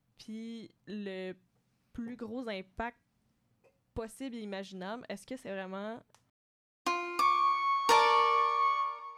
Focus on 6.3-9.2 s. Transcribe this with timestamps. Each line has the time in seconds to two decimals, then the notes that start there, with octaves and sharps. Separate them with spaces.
6.86 F4
7.19 C#6 D6
7.89 A#4 D5 A5